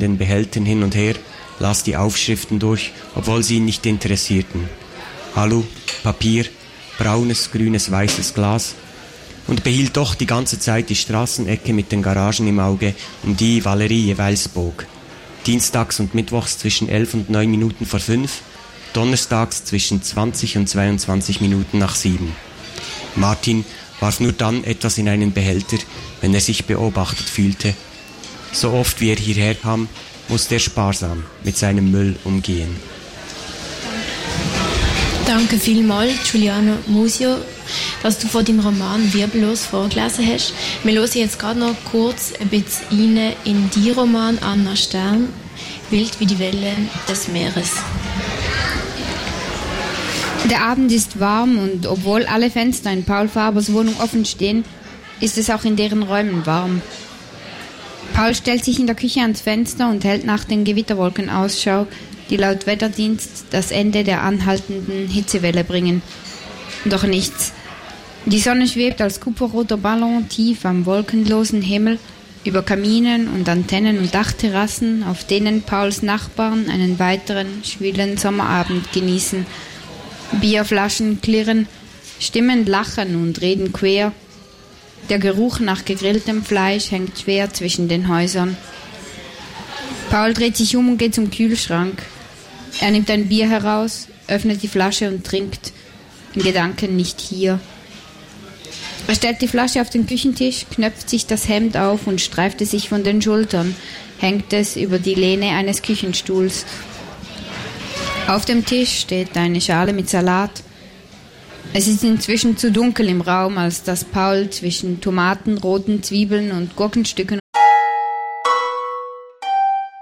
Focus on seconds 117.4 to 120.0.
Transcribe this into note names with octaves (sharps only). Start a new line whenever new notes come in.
A#4 E5 G#5
B4 C#6 E6
G5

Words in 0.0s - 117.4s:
den Behältern hin und her, las die Aufschriften durch, obwohl sie ihn nicht interessierten. Alu, Papier, braunes, grünes, weißes Glas und behielt doch die ganze Zeit die Straßenecke mit den Garagen im Auge, um die Valerie jeweils bog. Dienstags und Mittwochs zwischen 11 und 9 Minuten vor 5, donnerstags zwischen 20 und 22 Minuten nach 7. Martin warf nur dann etwas in einen Behälter, wenn er sich beobachtet fühlte so oft wie er hierher kam, musste er sparsam mit seinem Müll umgehen. Danke vielmals, Giuliano Musio, dass du vor dem Roman Wirbellos vorgelesen hast. Wir hören jetzt gerade noch kurz ein bisschen rein in die Roman Anna Stern, Wild wie die Wellen des Meeres. Der Abend ist warm und obwohl alle Fenster in Paul Fabers Wohnung offen stehen, ist es auch in deren Räumen warm. Paul stellt sich in der Küche ans Fenster und hält nach den Gewitterwolken Ausschau, die laut Wetterdienst das Ende der anhaltenden Hitzewelle bringen. Doch nichts. Die Sonne schwebt als kupferroter Ballon tief am wolkenlosen Himmel über Kaminen und Antennen und Dachterrassen, auf denen Pauls Nachbarn einen weiteren schwülen Sommerabend genießen. Bierflaschen klirren, Stimmen lachen und reden quer, der Geruch nach gegrilltem Fleisch hängt schwer zwischen den Häusern. Paul dreht sich um und geht zum Kühlschrank. Er nimmt ein Bier heraus, öffnet die Flasche und trinkt. In Gedanken nicht hier. Er stellt die Flasche auf den Küchentisch, knöpft sich das Hemd auf und streift es sich von den Schultern, hängt es über die Lehne eines Küchenstuhls. Auf dem Tisch steht eine Schale mit Salat, es ist inzwischen zu dunkel im Raum, als dass Paul zwischen Tomaten, roten Zwiebeln und Gurkenstücken